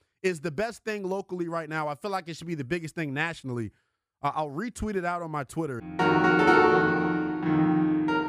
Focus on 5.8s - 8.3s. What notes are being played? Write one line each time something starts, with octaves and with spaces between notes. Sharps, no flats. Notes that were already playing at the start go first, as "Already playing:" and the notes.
Already playing: F2 D#3
F2 D#3 F#4 A#4
F#4 A#4
A4
F#4 A#4
F2 D#3
F2 D#3
A#4